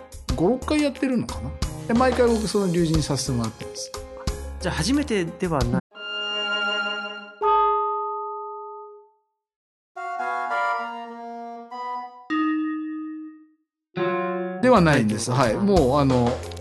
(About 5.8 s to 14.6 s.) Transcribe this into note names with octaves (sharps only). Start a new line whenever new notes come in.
G#3 F6
G#4 A5 D#6
F#4 F5
B3 F#4 F5 G#5
A#4 D5 F5 B5
A#3 A#5
A#3
B3 B5
D#4
F#3 F4